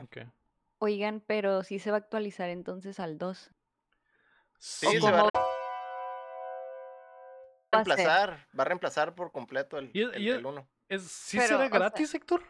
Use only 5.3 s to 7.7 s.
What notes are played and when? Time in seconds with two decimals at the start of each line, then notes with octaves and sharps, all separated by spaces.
5.34 C5 E5 F#5 B5 D6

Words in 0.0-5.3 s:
Ok. Oigan, pero sí se va a actualizar entonces al 2. Sí, ¿O se va a va a ser?